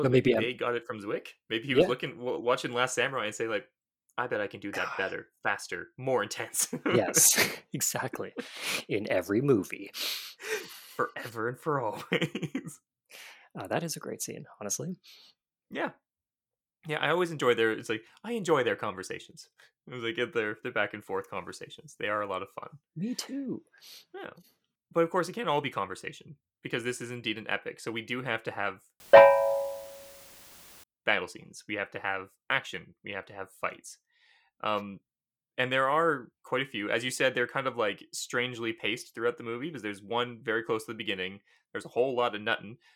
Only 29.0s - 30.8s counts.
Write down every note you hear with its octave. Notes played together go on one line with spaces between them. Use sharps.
C#5 E5 G5 G#5 A#5 B5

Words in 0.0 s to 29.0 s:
But maybe Bay got it from Zwick. Maybe he was yeah. looking, watching Last Samurai, and say like, "I bet I can do that God. better, faster, more intense." yes, exactly. In every movie forever and for always. Uh, that is a great scene, honestly. Yeah, yeah. I always enjoy their. It's like I enjoy their conversations. It was like their their back and forth conversations. They are a lot of fun. Me too. Yeah, but of course it can't all be conversation because this is indeed an epic. So we do have to have